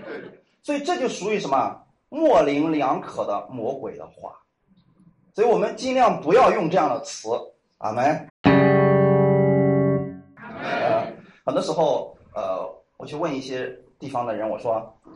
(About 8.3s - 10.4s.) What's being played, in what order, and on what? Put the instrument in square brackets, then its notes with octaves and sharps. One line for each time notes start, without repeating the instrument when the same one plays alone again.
[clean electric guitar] F#2 C#3 G3